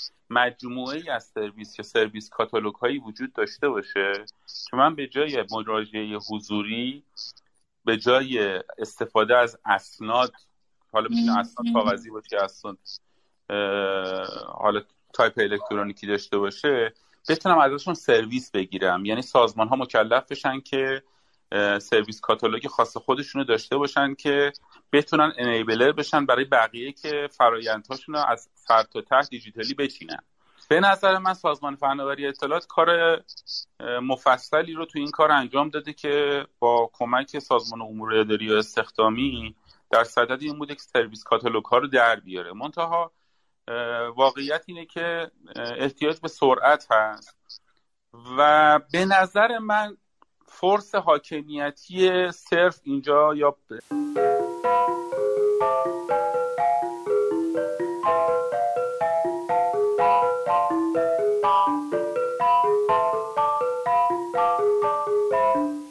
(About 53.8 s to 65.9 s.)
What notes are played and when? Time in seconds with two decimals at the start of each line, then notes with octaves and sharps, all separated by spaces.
53.91 D4
54.16 G#4 B4 F5
54.39 F4
54.64 B4 F5 B5
54.88 F4
55.12 C5
55.17 G#4
55.37 G#4
55.60 C5 E5 A5 D6
55.85 F4
56.09 B4 D5 G#5
56.34 B4
56.58 F5 G#5
56.82 F4
57.06 G#4 B4
57.31 E4
57.55 B4 D5
57.80 F4
58.03 B4 E5 G#5 C6
58.28 B4
58.52 D5 F5
58.76 B4
59.01 E5 G#5
59.25 F4
59.49 B4 F5 A5
59.73 G#4
59.98 B4 F5 G#5 B5
60.22 B4
60.46 D5 F5 A5 C6
60.70 E4
60.95 B4 E5
61.19 G#4
61.43 D5 G#5 B5 D6
61.67 D4
61.92 F4 A4 D5
62.16 B4
62.40 F5 B5
62.64 G#4
62.89 B4 E5 A5 C6
63.13 A4
63.37 D5 A5 D6
63.61 B4
63.86 F5 B5
64.10 F4
64.34 B4 F5 A5 D6
64.59 G#4
64.82 D5 A5 D6
65.07 G#4
65.31 C5 E5 B5
65.55 D4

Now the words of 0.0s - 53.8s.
مجموعه ای از سرویس یا service catalog هایی وجود داشته باشه که من به جای مراجعه حضوری به جای استفاده از اسناد حالا می‌تونه اسناد کاغذی باشه اسناد حالا تایپ الکترونیکی داشته باشه بتونم ازشون سرویس بگیرم. یعنی سازمان ها مکلف بشن که service catalog خاص خودشونو داشته باشن که بتونن enabler بشن برای بقیه که فرایندهاشون رو از سر تا ته دیجیتالی بچینن. به نظر من سازمان فناوری اطلاعات کار مفصلی رو تو این کار انجام داده که با کمک سازمان امور اداری و استخدامی در صدد این بوده که سرویس کاتالوگ ها رو در بیاره. منتها واقعیت اینه که احتیاج به سرعت هست. و به نظر من فرس حاکمیتی صرف اینجا یا